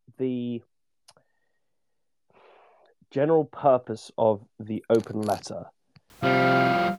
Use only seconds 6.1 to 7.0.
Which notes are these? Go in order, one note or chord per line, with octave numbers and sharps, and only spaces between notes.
C3 F3 G3 F5